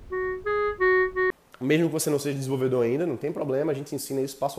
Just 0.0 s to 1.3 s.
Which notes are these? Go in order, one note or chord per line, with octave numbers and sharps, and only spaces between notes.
F#4
G#4
F#4
F#4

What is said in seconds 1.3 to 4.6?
mesmo que você não seja desenvolvedor ainda, não tem problema, a gente ensina isso passo